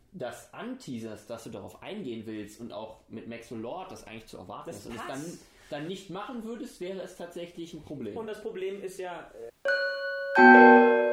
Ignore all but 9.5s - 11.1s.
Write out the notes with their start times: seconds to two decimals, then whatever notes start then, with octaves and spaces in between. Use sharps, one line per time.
9.65 C#5 F#6
10.35 B3 F#4 G5 A5 G6
10.54 A#4 B4 D5
10.76 D5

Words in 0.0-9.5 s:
das anteaserst, dass du darauf eingehen willst und auch mit Maxwell Lord das eigentlich zu erwarten Das ist und es dann. Dann nicht machen würdest, wäre es tatsächlich ein Problem. Und das Problem ist ja